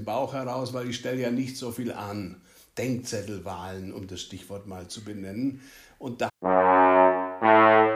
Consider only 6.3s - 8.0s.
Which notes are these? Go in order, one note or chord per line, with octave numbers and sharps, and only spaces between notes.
F#2
A2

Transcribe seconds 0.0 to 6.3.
Bauch heraus, weil ich stelle ja nicht so viel an. Denkzettelwahlen, um das Stichwort mal zu benennen. Und da